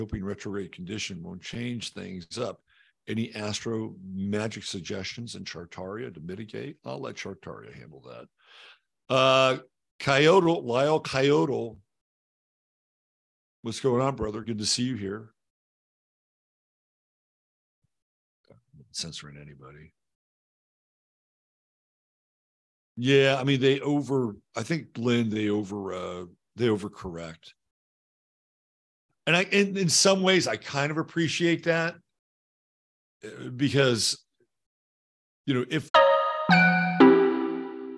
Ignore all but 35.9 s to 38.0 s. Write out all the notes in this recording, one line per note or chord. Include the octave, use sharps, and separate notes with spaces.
C#5 D#5 A#5 D#6
F3 F#5 F#6 D7
C4 E4 G4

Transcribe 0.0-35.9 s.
hoping retrograde condition won't change things up. Any astro magic suggestions in Chartaria to mitigate? I'll let Chartaria handle that. Uh, Coyote, Lyle Coyote. What's going on, brother? Good to see you here. Censoring anybody. Yeah, I mean they over. I think Lynn they over. uh They overcorrect. And I, in, in some ways, I kind of appreciate that uh, because, you know, if